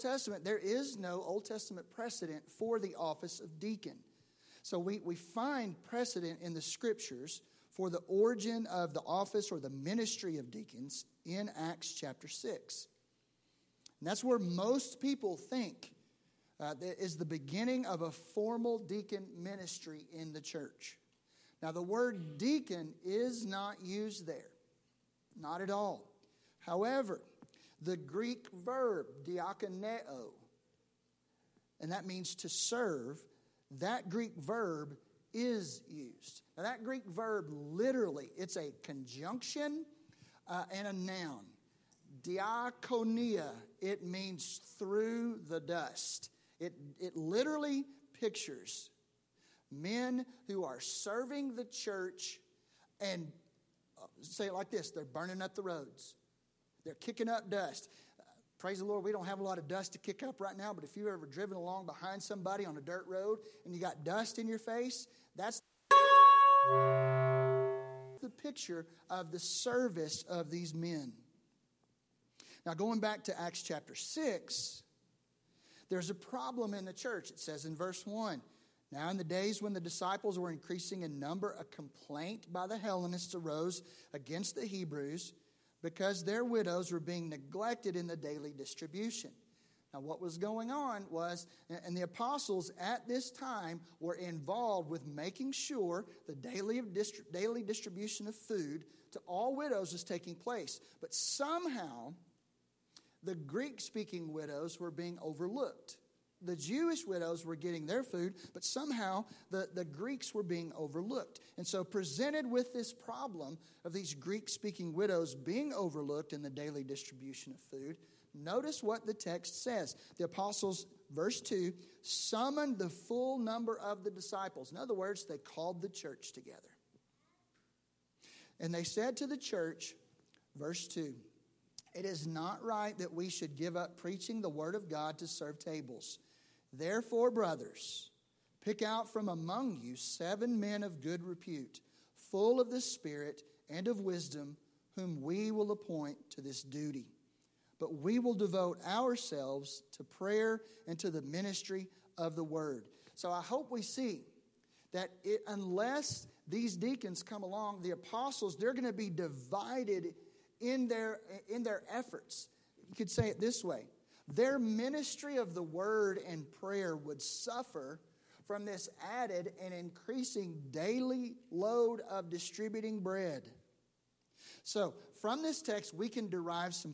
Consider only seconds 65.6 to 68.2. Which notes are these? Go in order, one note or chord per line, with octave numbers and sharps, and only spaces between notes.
C#5
C3